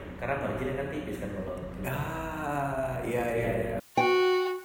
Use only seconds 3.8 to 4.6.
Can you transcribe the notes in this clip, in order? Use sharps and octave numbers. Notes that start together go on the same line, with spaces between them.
F#4 G5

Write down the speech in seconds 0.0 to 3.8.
karena marginnya kan tipis kan kalau Ah, iya iya iya.